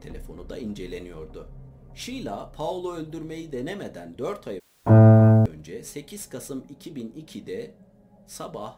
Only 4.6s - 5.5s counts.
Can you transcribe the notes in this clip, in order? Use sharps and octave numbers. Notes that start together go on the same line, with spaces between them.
A2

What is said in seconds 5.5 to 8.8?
önce 8 Kasım 2002'de sabah